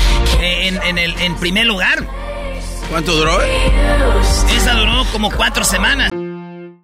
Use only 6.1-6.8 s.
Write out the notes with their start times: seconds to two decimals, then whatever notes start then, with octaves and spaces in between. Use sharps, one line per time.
6.11 F3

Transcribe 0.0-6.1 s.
en, en el en primer lugar. ¿Cuánto duró? Esa duró como cuatro semanas.